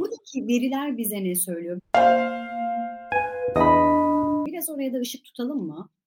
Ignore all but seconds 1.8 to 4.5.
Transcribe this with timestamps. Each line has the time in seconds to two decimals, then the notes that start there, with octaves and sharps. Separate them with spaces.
1.94 A#3 C5 F5
3.12 B4 G#5
3.56 E2 D4 D#5 B5